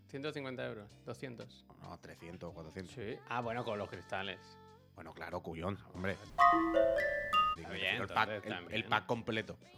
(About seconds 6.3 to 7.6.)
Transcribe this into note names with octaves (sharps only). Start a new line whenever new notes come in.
F5 C6 C#6 D#6 A#6 B6
E4
C5 C#5 E5
D5 A6 B6
D#6 F7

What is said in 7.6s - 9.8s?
Bien, pack, entonces, el- pack completo.